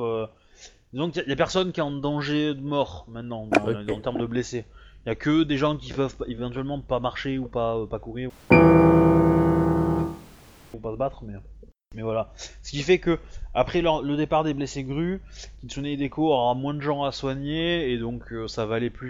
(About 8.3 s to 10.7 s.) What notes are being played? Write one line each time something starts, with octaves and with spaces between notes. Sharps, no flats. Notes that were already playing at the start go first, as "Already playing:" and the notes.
D#1 E3 D7